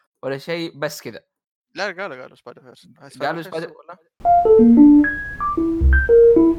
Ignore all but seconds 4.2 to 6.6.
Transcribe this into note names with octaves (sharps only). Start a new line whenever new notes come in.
F5
A4
A#3
D4
G#6
D6
E4
C2
G6
A#4
E4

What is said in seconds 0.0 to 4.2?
ولا شيء بس كذا. لا قالوا قالوا Spider-Verse قالوا Spider